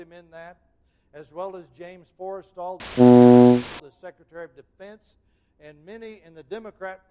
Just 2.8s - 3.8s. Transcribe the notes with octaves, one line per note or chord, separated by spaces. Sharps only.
B2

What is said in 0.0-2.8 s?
him in that as well as James Forrestal,